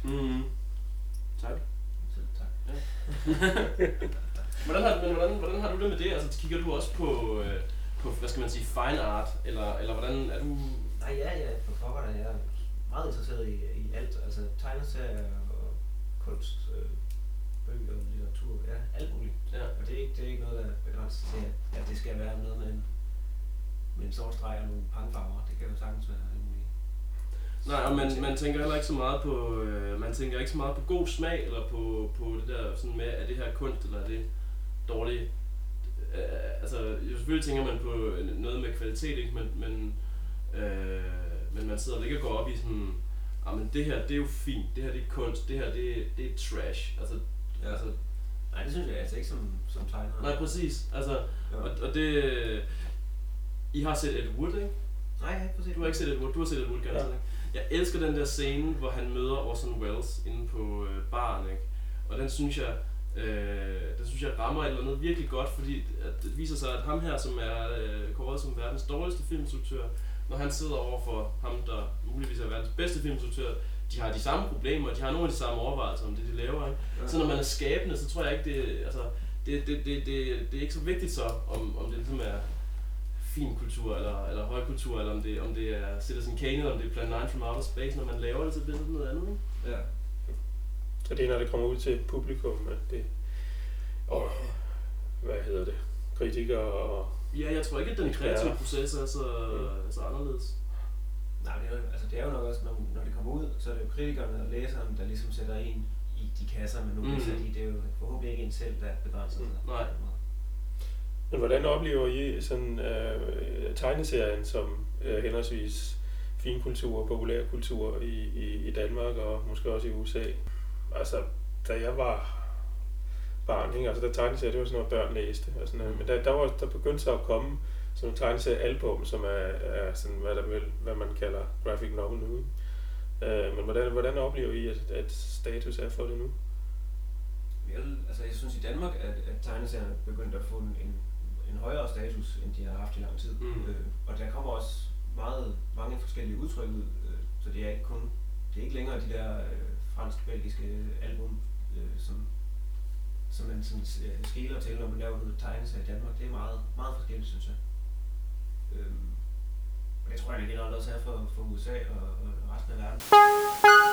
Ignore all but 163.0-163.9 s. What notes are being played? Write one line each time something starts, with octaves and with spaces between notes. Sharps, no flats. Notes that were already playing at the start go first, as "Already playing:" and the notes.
G#4
G#4 F#6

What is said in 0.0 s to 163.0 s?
Mm. Tak. Så tak. Hvordan har, men hvordan, hvordan har du det med det? Altså, kigger du også på, øh, på hvad skal man sige, fine art? Eller, eller hvordan er du... Nej, ja, ja, for pokker da. Jeg er meget interesseret i, i alt. Altså tegneserier og kunst, øh, bøger, litteratur, ja, alt muligt. Ja. Og det er ikke, det er ikke noget, der er begrænset til, at, at det skal være noget med en, med en sort streg og nogle pangfarver. Det kan jo sagtens være alt muligt. Nej, og man, man tænker heller ikke så meget på, øh, man tænker ikke så meget på god smag, eller på, på det der sådan med, er det her kunst, eller er det dårligt? Øh, altså, selvfølgelig tænker man på noget med kvalitet, ikke? Men, men, øh, men man sidder ikke og går op i sådan, ah, men det her, det er jo fint, det her det er kunst, det her det, det er trash. Altså, Ja. altså, Nej, det synes jeg altså ikke som, som tegner. nej, præcis. Altså, Ja. og, og det, I har set Ed Wood, ikke? Nej, jeg har ikke set Du har ikke set Ed Wood, du har set Ed Wood, Ja. ja. Jeg elsker den der scene, hvor han møder Orson Welles inde på øh, baren, ikke? Og den synes jeg, øh, den synes jeg rammer et eller andet virkelig godt, fordi at det viser sig, at ham her, som er øh, kåret som verdens dårligste filminstruktør, når han sidder over for ham, der muligvis er verdens bedste filminstruktør, de har de samme problemer, de har nogle af de samme overvejelser om det, de laver, ikke? Ja. Så når man er skabende, så tror jeg ikke, det, altså, det, det, det, det, det er ikke så vigtigt så, om, om det ligesom er fin kultur eller, eller høj kultur, eller om det, om det er Citizen Kane, eller om det er Plan 9 from Outer Space, når man laver det, så bliver det noget andet, ikke? Ja. Så det er, når det kommer ud til publikum, at det... Og, hvad hedder det? Kritikere og... Ja, jeg tror ikke, at den kreative proces er så, Mm. så anderledes. Nej, det er, jo, altså det er jo nok også, når, når det kommer ud, så er det jo kritikerne og læseren, der ligesom sætter en i de kasser, men nu Mm. mm. sat i. Det er jo forhåbentlig ikke en selv, der begrænser sig. Mm. Nej. Men hvordan oplever I sådan øh, tegneserien som øh, henholdsvis finkultur og populærkultur i, i, i Danmark og måske også i USA? Altså, da jeg var barn, ikke? Altså, der tegneserier, det var sådan noget, børn læste. Og sådan noget. Men der, der, var, der begyndte så at komme sådan nogle tegneseriealbum, som er, er sådan, hvad, der vil, hvad man kalder graphic novel nu. Øh, men hvordan, hvordan oplever I, at, at status er for det nu? Jeg, altså jeg synes i Danmark, at, at tegneserierne er begyndt at få en, en, en højere status, end de har haft i lang tid. Mm. Øh, og der kommer også meget, mange forskellige udtryk ud, øh, så det er ikke kun, det er ikke længere de der øh, fransk-belgiske album, øh, som, som man sådan øh, skæler til, når man laver noget tegneserie i Danmark. Det er meget, meget forskelligt, synes jeg. Øhm, og jeg tror jeg generelt også er for, for USA og, og resten af verden,